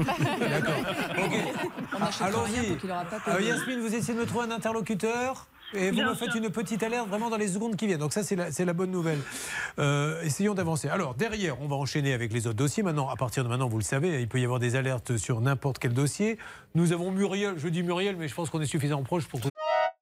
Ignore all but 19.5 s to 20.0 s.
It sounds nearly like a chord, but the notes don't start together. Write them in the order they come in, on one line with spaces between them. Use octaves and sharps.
D#5 A#5 E5 F#5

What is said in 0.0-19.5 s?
D'accord. Ok. Allons-y. Euh, payé. Yasmine, vous essayez de me trouver un interlocuteur? Et vous Bien me faites sûr. une petite alerte vraiment dans les secondes qui viennent. Donc ça, c'est la, bonne nouvelle. Euh, essayons d'avancer. Alors, derrière, on va enchaîner avec les autres dossiers. Maintenant, à partir de maintenant, vous le savez, il peut y avoir des alertes sur n'importe quel dossier. Nous avons Muriel, je dis Muriel, mais je pense qu'on est suffisamment proche pour que